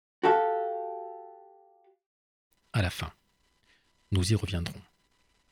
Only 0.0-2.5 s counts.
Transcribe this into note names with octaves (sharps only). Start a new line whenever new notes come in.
F#4 G4 A4 F5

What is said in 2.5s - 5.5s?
à la fin. Nous y reviendrons.